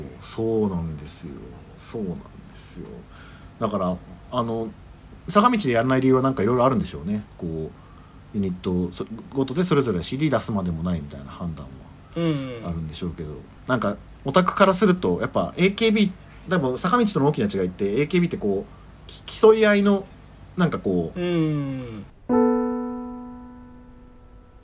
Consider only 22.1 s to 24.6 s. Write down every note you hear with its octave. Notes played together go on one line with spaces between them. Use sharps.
B3 A4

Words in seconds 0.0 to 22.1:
そうなんですよ。そうなんですよ。だからあの坂道でやらない理由はなんかいろいろあるんでしょうね。こうユニットそごとでそれぞれ CD 出すまでもないみたいな判断は うんあるんでしょうけど、なんかオタクからするとやっぱ AKB でも坂道との大きな違いって AKB ってこうき競い合いの なんかこううん。